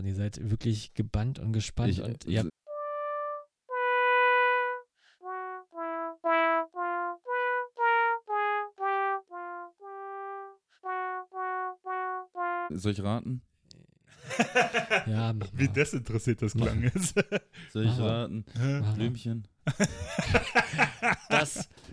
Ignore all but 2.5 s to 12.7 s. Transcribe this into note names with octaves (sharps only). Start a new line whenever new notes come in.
D5
B4
F#4
E4
E4
F4
B4
A#4
G#4
G4
F4
G4
F#4
F#4
F#4
F4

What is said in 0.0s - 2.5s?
ihr seid wirklich gebannt und gespannt. Ich, und ja,